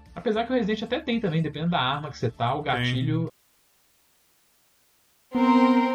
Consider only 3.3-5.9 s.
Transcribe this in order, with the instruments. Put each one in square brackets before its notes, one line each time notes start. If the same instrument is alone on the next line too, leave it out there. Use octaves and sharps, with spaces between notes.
[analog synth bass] B3 [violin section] C4 A#4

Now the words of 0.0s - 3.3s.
Apesar que o Resident até tem também, dependendo da arma que você tá, o gatilho,